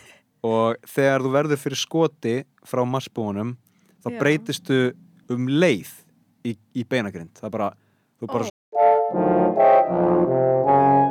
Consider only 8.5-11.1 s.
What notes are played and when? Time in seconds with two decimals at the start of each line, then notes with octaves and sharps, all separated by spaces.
8.75 A4 D5 F5
9.12 D2 A2 D#3 F3 F#3
9.56 G#4 C5 C#5 D#5 E5 G5
9.88 B1 F2 F3
10.26 C3
10.65 F#2 C#3 G#5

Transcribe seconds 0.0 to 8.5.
Og þegar þú verður fyrir skoti frá marsbúunum þá Já. breytistu um leið í, í beinagrind, það er bara þú bara Ó.